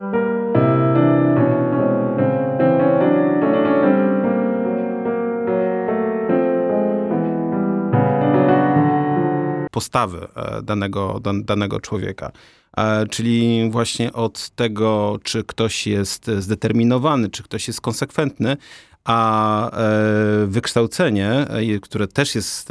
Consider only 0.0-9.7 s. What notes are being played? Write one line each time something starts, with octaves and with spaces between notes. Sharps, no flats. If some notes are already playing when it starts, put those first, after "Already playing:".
Already playing: G3 B4
A#3 A#4
C3 E4
E3 D4
B2 C#4
C#4
G#3 C4
C#3 C4
E3 C4
C#4
F#3 D4
A3 C#4
D4
C#4
G3 C4
A#3
F#3
A#3
F#3
A3
F3 C4
G#3
E3 B3
G3
C#3 B3
D4
F#3
F#4
D3
F3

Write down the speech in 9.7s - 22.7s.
postawy danego, danego człowieka. Czyli właśnie od tego, czy ktoś jest zdeterminowany, czy ktoś jest konsekwentny, a e, wykształcenie, e, które też jest